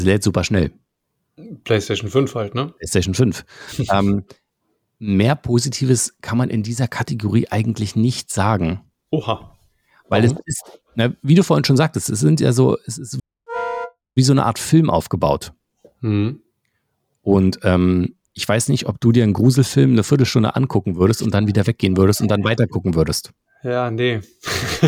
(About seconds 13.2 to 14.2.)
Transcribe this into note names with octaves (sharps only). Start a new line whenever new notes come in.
A#4 B4 F5